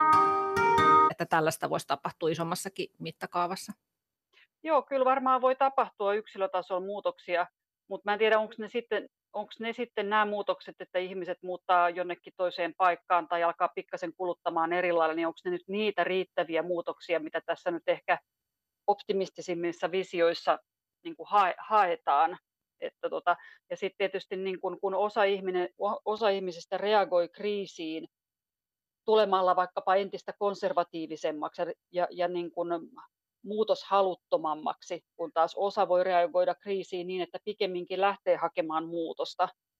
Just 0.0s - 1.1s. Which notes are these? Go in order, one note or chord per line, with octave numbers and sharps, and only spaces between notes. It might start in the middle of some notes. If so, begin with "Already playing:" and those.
Already playing: D#4
G4
A#4
D#4